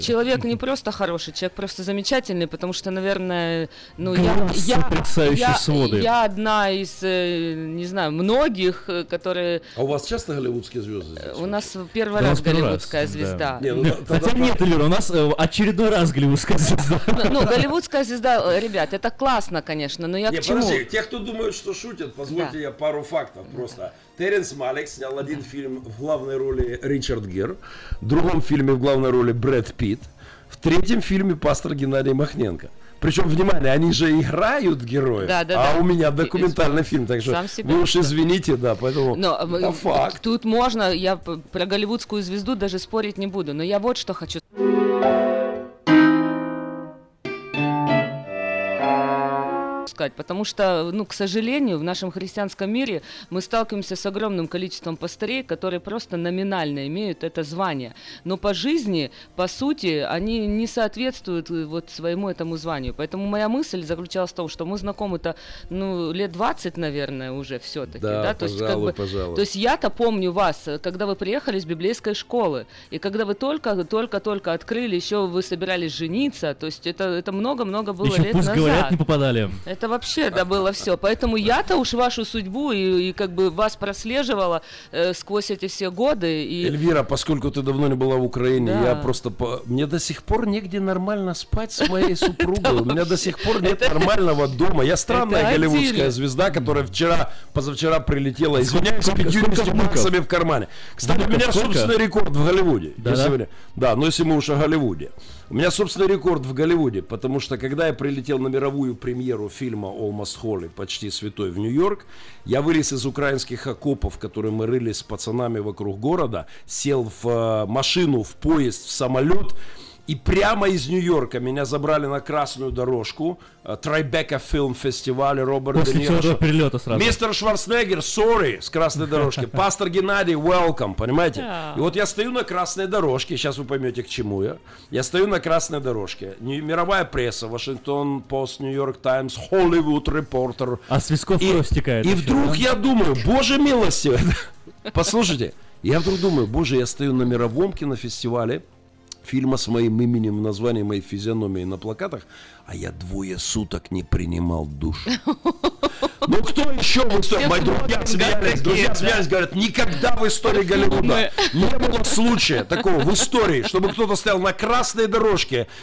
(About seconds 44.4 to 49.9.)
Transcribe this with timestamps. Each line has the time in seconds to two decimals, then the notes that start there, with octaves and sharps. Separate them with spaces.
44.57 G#3 B3 F#4 G4
45.02 C5 E5 G5
45.87 E3 C4 D#4
47.25 G4
47.54 D3 A5
47.87 C#3 A#3 E5 B5
48.26 G2 D5 E5
48.79 C#3 C4 F5 G#5
49.45 C#4 F4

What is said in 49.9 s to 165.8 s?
сказать, потому что, ну, к сожалению, в нашем христианском мире мы сталкиваемся с огромным количеством пастырей, которые просто номинально имеют это звание, но по жизни, по сути, они не соответствуют э, вот своему этому званию, поэтому моя мысль заключалась в том, что мы знакомы-то, ну, лет 20, наверное, уже все-таки, Да, да, то есть как пожалуй, бы, пожалуй. то есть я-то помню вас, э, когда вы приехали из библейской школы, и когда вы только, только, только открыли, еще вы собирались жениться, то есть это, это много-много было Еще лет пусть назад. говорят, не попадали. Это вообще, да, было все. Поэтому я-то уж вашу судьбу и, и как бы вас прослеживала э, сквозь эти все годы. И... Эльвира, поскольку ты давно не была в Украине, Да. я просто... по- Мне до сих пор негде нормально спать с моей супругой. У меня до сих пор нет нормального дома. Я странная голливудская звезда, которая вчера, позавчера прилетела, извиняюсь, с сколько- 50 сколько внуков? баксами в кармане. Кстати, у Внуков меня сколько? собственный рекорд в Голливуде. Да, если да? вы- Да, но если мы уж о Голливуде. У меня собственный рекорд в Голливуде, потому что когда я прилетел на мировую премьеру фильма Almost Holy, почти святой, в Нью-Йорк, я вылез из украинских окопов, которые мы рыли с пацанами вокруг города, сел в э, машину, в поезд, в самолет, и прямо из Нью-Йорка меня забрали на красную дорожку э, Трайбека фильм фестиваля Роберта После Де Ниро. перелета сразу. Мистер Шварценеггер, sorry, с красной дорожки. Пастор Геннадий, welcome, понимаете? И вот я стою на красной дорожке, сейчас вы поймете, к чему я. Я стою на красной дорожке. Мировая пресса, Вашингтон Пост, Нью-Йорк Таймс, Холливуд Репортер. А с висков И, кровь стекает. и вообще, вдруг да? я думаю, боже милостивый. Послушайте, я вдруг думаю, боже, я стою на мировом кинофестивале, фильма с моим именем, названием моей физиономии на плакатах, а я двое суток не принимал душ. Ну кто еще в истории? Мои друзья смеялись, друзья смеялись, говорят, никогда в истории Голливуда не было случая такого в истории, чтобы кто-то стоял на красной дорожке